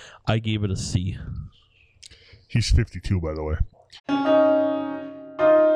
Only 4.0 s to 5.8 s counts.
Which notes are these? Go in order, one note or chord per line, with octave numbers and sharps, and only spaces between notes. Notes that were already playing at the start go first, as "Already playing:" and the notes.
C#4
C#4 D#4
D#4 F4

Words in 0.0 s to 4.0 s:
I gave it a C. He's 52, by the way.